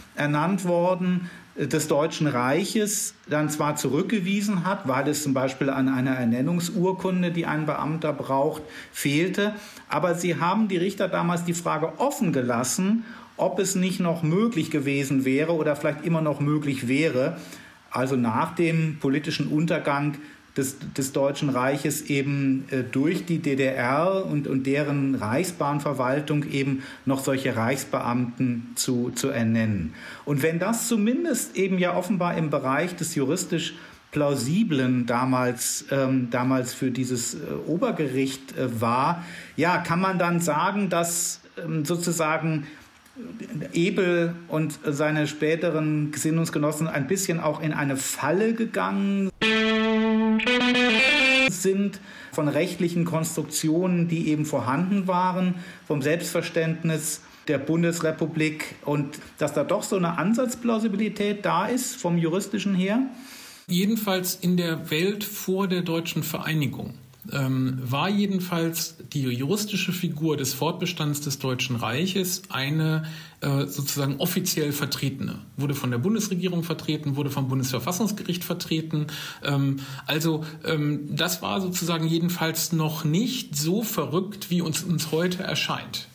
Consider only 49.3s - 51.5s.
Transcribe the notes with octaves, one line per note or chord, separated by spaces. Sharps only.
A3
B3
B3
B3
A3
C4
D4
C4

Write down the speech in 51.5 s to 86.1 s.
sind von rechtlichen Konstruktionen, die eben vorhanden waren, vom Selbstverständnis der Bundesrepublik und dass da doch so eine Ansatzplausibilität da ist vom juristischen her? Jedenfalls in der Welt vor der deutschen Vereinigung ähm, war jedenfalls die juristische Figur des Fortbestands des Deutschen Reiches eine sozusagen offiziell vertretene. Wurde von der Bundesregierung vertreten, wurde vom Bundesverfassungsgericht vertreten. Ähm, also ähm, das war sozusagen jedenfalls noch nicht so verrückt, wie uns uns heute erscheint.